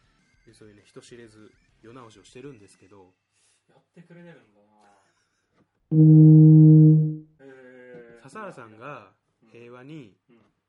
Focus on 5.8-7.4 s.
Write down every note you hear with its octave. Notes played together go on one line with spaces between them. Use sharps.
D#3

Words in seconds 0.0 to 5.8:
でそういうね人知れず世直しをしてるんですけどやってくれてるんだなえー。